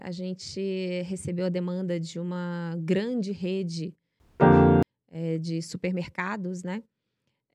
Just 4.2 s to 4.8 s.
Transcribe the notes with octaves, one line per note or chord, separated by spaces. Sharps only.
F2 D3 A#3 G4 A#4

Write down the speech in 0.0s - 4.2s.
A gente recebeu a demanda de uma grande rede